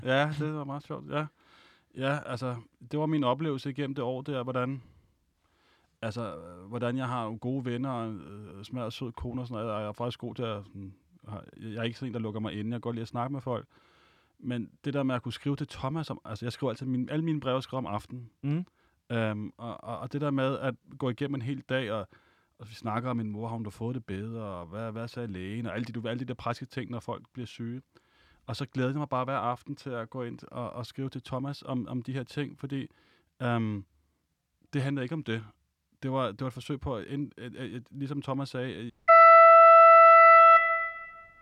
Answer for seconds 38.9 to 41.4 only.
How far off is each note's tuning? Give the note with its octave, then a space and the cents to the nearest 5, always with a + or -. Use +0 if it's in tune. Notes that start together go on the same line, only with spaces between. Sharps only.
E5 +10